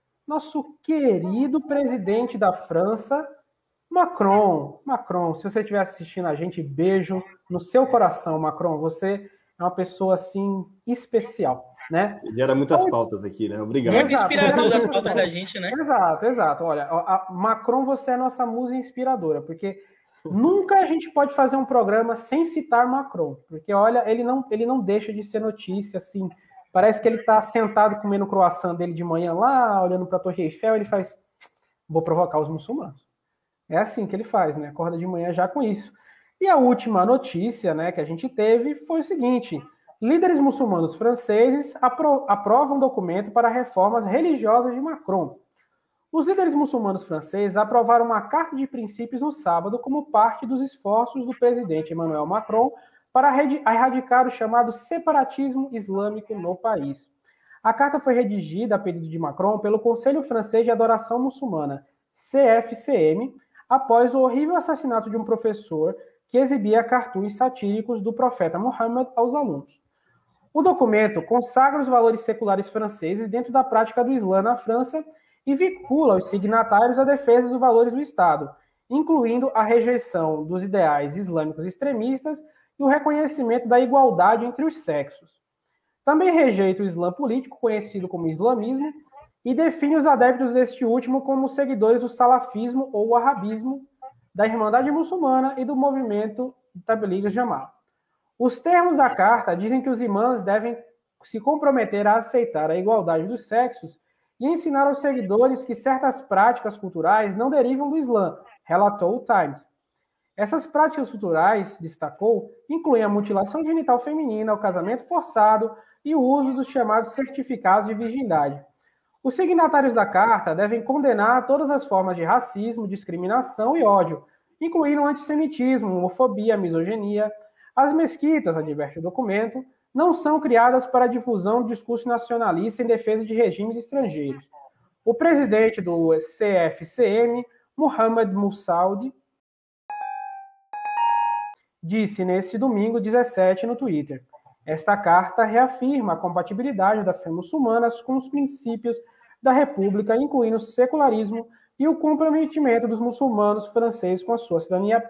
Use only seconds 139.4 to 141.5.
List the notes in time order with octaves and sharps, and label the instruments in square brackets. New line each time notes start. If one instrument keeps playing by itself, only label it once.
[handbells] G#5
G5
G#5
G#5
A#5
G#5